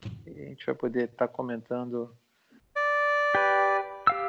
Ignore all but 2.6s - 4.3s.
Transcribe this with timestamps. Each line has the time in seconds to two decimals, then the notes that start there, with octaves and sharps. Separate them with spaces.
2.76 D5
3.35 G4 B4
4.07 G4 F5 E6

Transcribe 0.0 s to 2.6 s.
E a gente vai poder estar comentando